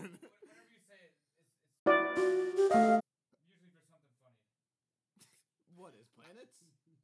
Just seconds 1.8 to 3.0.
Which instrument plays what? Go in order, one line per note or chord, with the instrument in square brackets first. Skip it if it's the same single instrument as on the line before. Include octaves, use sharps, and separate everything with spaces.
[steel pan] E4 F#4 D5
[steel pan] F4 [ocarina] F#4
[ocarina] G4
[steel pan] A3 D#5 [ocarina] F5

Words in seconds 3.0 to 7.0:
it's usually for something funny. What is planets?